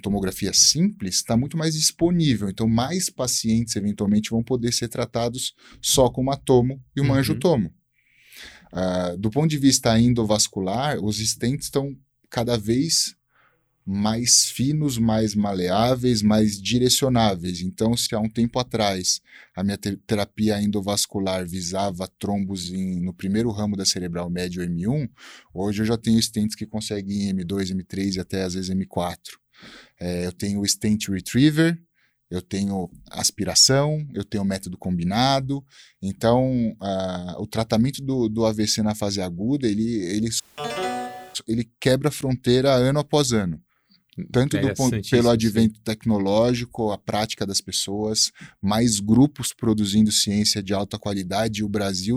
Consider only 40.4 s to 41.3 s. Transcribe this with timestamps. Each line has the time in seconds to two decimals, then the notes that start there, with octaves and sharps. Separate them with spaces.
40.58 D3
40.64 A#3
40.70 D4
40.77 F#3
40.83 B3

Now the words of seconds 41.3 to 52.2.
ele quebra a fronteira ano após ano. Tanto do ponto, pelo sim. advento tecnológico, a prática das pessoas, mais grupos produzindo ciência de alta qualidade, e o Brasil